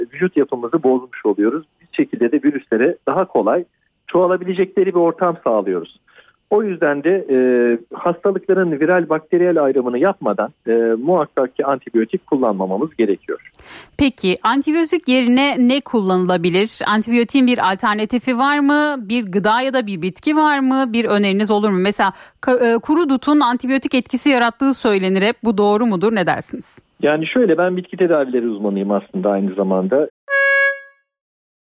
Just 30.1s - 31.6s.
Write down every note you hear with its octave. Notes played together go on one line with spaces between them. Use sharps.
C#5